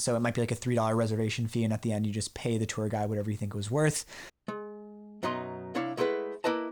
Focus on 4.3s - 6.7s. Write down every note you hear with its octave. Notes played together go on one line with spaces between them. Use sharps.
G#3
F#2 B2 F#3 D#4 D#5 C6
C2 D4 E4 C#5 F5
G#3 A3 E4 A4 B4 F#5
A#3 E4 B4 D#5 A5